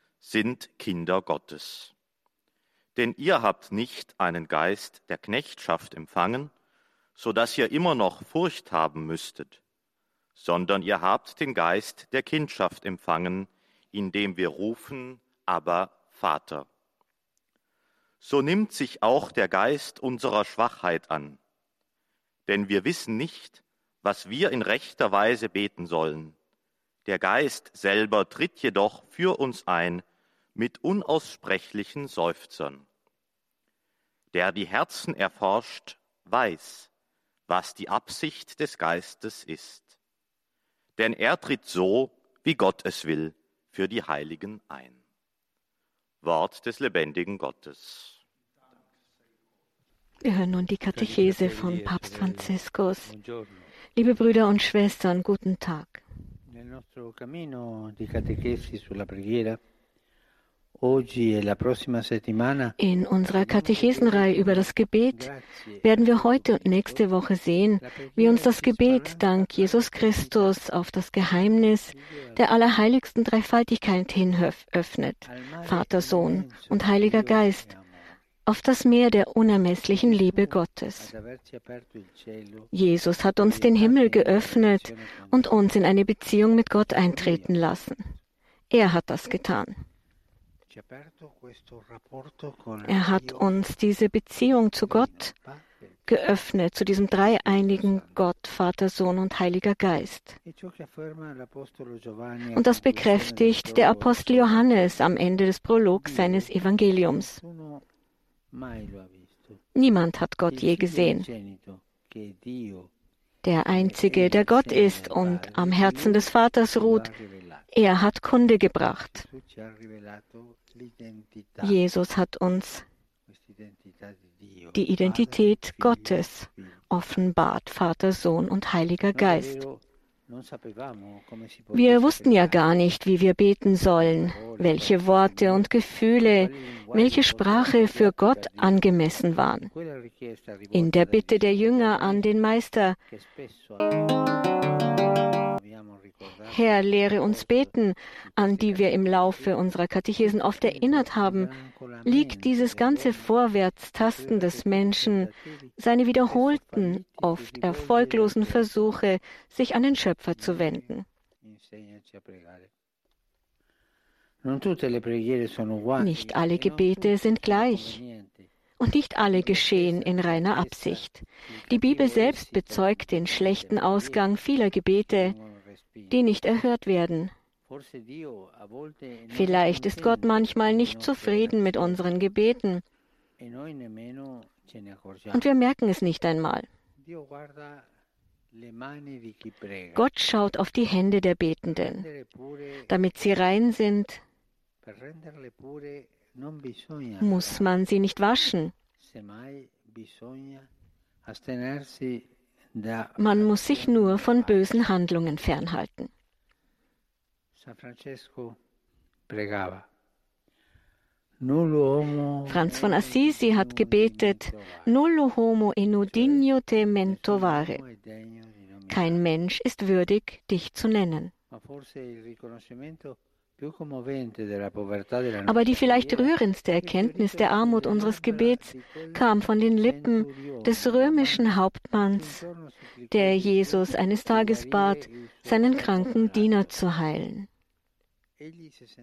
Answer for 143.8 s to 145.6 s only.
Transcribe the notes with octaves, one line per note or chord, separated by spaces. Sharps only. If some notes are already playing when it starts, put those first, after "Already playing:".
Already playing: G#3 D#4
D#3
C4
D4
F#3
D3
A#3
G3
A#3
G3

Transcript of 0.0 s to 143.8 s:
sind Kinder Gottes. Denn ihr habt nicht einen Geist der Knechtschaft empfangen, so dass ihr immer noch Furcht haben müsstet sondern ihr habt den Geist der Kindschaft empfangen, indem wir rufen, aber Vater. So nimmt sich auch der Geist unserer Schwachheit an, denn wir wissen nicht, was wir in rechter Weise beten sollen. Der Geist selber tritt jedoch für uns ein mit unaussprechlichen Seufzern. Der die Herzen erforscht, weiß, was die Absicht des Geistes ist denn er tritt so, wie Gott es will, für die Heiligen ein. Wort des lebendigen Gottes. Wir hören nun die Katechese von Papst Franziskus. Liebe Brüder und Schwestern, guten Tag. In unserer Katechesenreihe über das Gebet werden wir heute und nächste Woche sehen, wie uns das Gebet dank Jesus Christus auf das Geheimnis der allerheiligsten Dreifaltigkeit hin öffnet, Vater, Sohn und Heiliger Geist, auf das Meer der unermesslichen Liebe Gottes. Jesus hat uns den Himmel geöffnet und uns in eine Beziehung mit Gott eintreten lassen. Er hat das getan. Er hat uns diese Beziehung zu Gott geöffnet, zu diesem dreieinigen Gott, Vater, Sohn und Heiliger Geist. E und das bekräftigt der Apostel Johannes am Ende des Prologs seines Evangeliums. Niemand hat Gott je gesehen. Der Einzige, der Gott ist und am Herzen des Vaters ruht, er hat Kunde gebracht. Jesus hat uns die Identität Gottes offenbart, Vater, Sohn und Heiliger Geist. Wir wussten ja gar nicht, wie wir beten sollen, welche Worte und Gefühle, welche Sprache für Gott angemessen waren. In der Bitte der Jünger an den Meister,